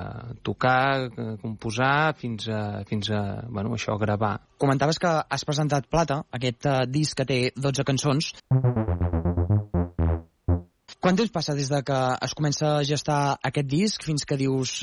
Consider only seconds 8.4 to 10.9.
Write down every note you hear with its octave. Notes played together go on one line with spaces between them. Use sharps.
C3
B2
A2
F2
F2
E2
F2
F2
G#2
F2
E2
F2